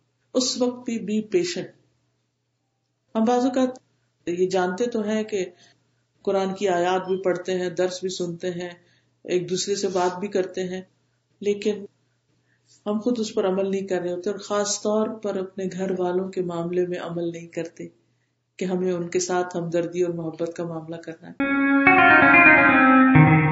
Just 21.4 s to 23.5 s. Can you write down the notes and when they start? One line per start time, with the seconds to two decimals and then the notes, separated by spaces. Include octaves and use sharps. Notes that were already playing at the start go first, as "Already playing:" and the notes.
Already playing: C#4
21.87 F#4
21.98 F4
22.10 D#4
22.22 C#4
22.34 F4
22.46 D#4
22.58 C#4
22.69 C4
23.15 D#3
23.27 D#3